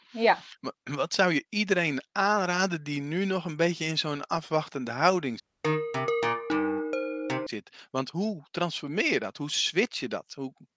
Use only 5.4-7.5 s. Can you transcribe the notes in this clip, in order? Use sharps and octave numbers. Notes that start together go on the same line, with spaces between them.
D#3 A#4
C3
A#4
A#2
G2 D#4
C5
C3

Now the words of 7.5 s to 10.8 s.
zit? Want hoe transformeer je dat? Hoe switch je dat? Hoe,